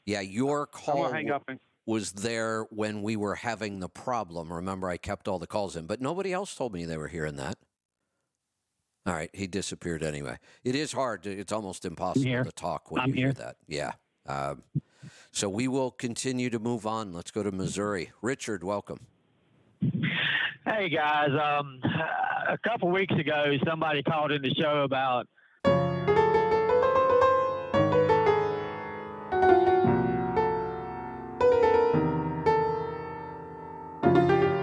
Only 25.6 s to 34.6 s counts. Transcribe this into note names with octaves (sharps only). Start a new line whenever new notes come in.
F#2 C#3 F3 C#5
G#4
A4
A4
A4
B4
C5
C5
B4
C5
G#2 D#3 C#5
B4
A4
G#4
F#4
F#4
F4
F#4
C2 A#2 F3
A4
B4
A#4
A4
A#4
E2 C3 D#3
A4
F#2 C#3 F3 F4
F4
G4
G4